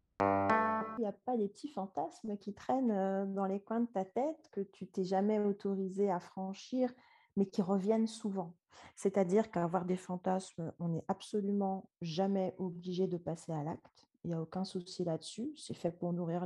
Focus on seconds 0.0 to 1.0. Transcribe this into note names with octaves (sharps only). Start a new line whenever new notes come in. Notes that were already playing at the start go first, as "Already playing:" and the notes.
G2
A3